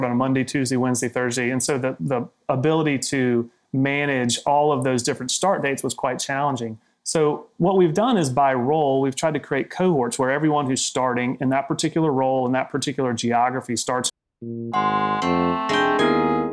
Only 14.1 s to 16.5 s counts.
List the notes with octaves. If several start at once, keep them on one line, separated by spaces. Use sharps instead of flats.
A#2
G#1 G#3 F#5 C6
F2 A3 C4
F1 G#3 D4 E5 G5 A#6
D#2 B3 E4 G#4 A#4 G#5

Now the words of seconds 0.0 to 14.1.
on a monday tuesday wednesday thursday and so the, the ability to manage all of those different start dates was quite challenging. So what we've done is by role we've tried to create cohorts where everyone who's starting in that particular role in that particular geography starts